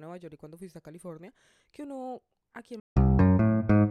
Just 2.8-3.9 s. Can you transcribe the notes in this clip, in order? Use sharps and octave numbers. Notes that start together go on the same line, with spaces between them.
C2
F#2
A2
G#2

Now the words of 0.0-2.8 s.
a Nueva York y cuando fuiste a California, que uno aquí en